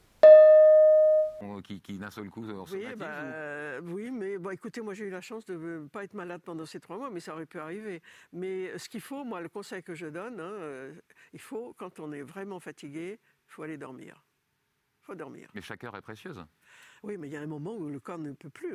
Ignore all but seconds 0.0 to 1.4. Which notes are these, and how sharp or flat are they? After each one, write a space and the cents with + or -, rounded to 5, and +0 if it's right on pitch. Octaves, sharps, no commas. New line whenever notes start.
D#5 -5